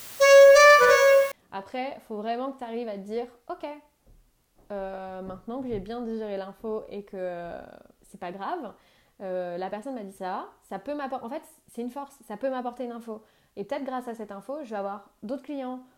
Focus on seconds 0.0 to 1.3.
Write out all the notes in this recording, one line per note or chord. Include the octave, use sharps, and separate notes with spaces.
C#5
D5
B4
C#5